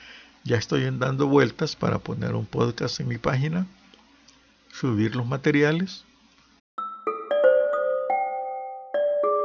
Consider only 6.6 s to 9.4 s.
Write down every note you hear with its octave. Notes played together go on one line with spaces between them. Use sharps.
E6
A4
D5
C5
D#6
G5
D5
G#4